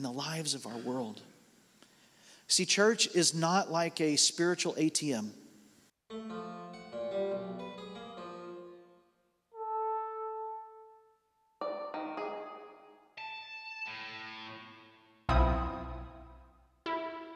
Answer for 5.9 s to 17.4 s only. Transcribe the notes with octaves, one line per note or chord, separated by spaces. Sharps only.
A3
F3
F#5
A#2
G3
B1
B4
G#4
A#3
F3
A4
D5
D#3
G#4
A5
A2
B1 C4 E4 F4 D#6
E4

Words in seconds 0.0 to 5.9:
the lives of our world. See, church is not like a spiritual ATM